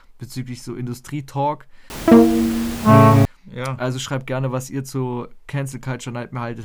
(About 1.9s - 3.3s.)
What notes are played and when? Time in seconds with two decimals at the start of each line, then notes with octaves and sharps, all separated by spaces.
2.08 A#3 E4
2.85 A2 C#3 A3